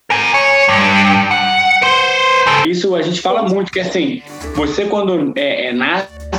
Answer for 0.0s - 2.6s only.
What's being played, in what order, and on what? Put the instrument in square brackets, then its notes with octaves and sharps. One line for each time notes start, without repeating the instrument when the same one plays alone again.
[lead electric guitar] A#4 G#5
C#5
G2
F#5
B4 C5
C#3 A4